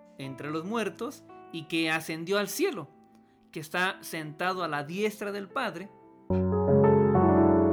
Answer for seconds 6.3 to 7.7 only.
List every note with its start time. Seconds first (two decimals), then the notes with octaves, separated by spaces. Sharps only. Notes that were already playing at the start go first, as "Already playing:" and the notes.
Already playing: F#2
6.52 G#4
6.68 C#3 G#3
6.84 A4
7.15 F#2 F#4
7.22 E4
7.29 D4
7.36 E4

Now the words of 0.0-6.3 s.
entre los muertos, y que ascendió al cielo, que está sentado a la diestra del Padre,